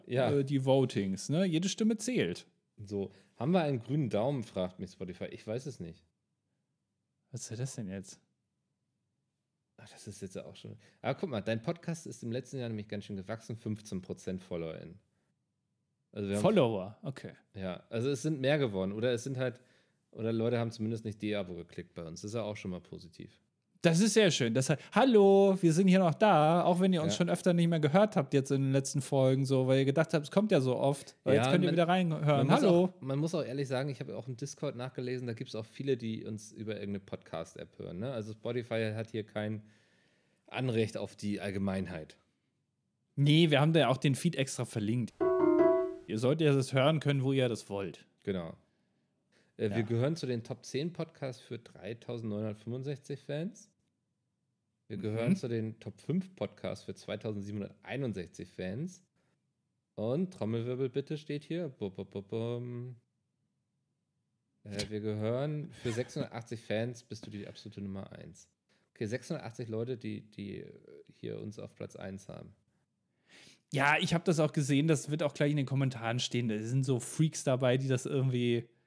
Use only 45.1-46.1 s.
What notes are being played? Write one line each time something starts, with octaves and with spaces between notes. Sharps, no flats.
E4 F#4
D#4 F4
E4 F#4